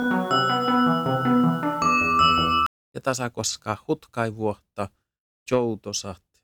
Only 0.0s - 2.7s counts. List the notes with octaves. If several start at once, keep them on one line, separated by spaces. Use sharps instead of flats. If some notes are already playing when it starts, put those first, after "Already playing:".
Already playing: B3 F#6
F#3
C3 E6
B3
B3
E3
C3
B3
E3
D4
E2 D6
E2
E2 E6
E2